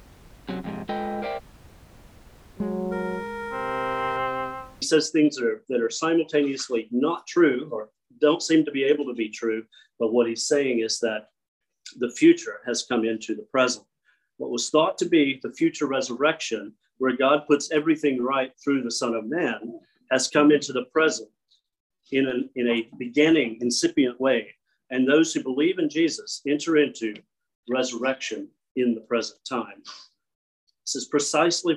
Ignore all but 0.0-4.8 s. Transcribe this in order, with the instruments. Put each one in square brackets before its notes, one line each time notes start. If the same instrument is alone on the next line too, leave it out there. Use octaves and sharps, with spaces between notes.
[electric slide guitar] F#2 C3 F#3
F2 G#2 C3
G#3 F4 A4 B4 D#5 G5
A#4 C5 D5 E5 G5
[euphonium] F#3 [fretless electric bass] G#3
[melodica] A#4
[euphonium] C3 [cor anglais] C4